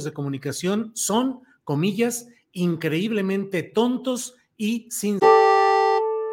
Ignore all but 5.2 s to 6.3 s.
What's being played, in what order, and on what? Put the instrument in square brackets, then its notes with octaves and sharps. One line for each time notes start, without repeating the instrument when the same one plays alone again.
[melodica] G4 [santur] A4 D5